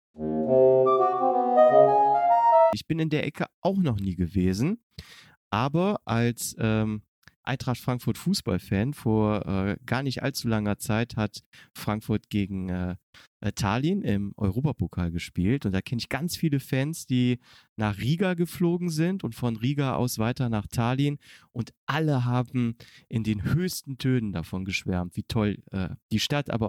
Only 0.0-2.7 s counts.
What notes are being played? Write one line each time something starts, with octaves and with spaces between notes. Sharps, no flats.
D#2
C3
D6
F#4
C4
B3
D#5
C#3
G#5
F5
A#5
E5